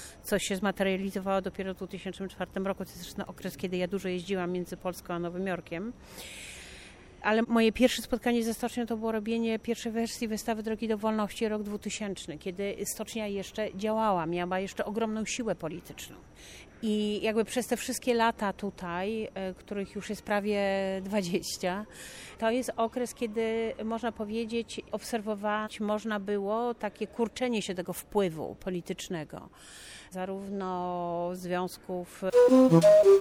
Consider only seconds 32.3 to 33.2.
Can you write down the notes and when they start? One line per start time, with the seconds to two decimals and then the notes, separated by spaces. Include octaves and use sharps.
32.33 B4
32.50 C4
32.70 E3
32.82 D#5
33.04 G4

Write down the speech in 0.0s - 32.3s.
co się zmaterializowało dopiero w 2004 roku. To jest okres, kiedy ja dużo jeździłam między Polską a Nowym Jorkiem. Ale moje pierwsze spotkanie ze stocznią to było robienie pierwszej wersji wystawy Drogi do Wolności rok 2000, kiedy stocznia jeszcze działała, miała jeszcze ogromną siłę polityczną. I jakby przez te wszystkie lata tutaj, e, których już jest prawie 20, to jest okres, kiedy można powiedzieć, obserwować można było takie kurczenie się tego wpływu politycznego zarówno związków